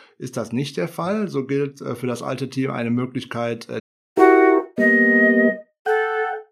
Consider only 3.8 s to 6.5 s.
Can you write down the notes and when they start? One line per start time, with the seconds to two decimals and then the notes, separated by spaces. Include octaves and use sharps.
4.17 E4 F#4 G4 A#4
4.78 G3 A#3 B3 D#5
5.86 A4 F#5 G5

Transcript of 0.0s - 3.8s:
Ist das nicht der Fall, so gilt äh, für das alte Team eine Möglichkeit äh,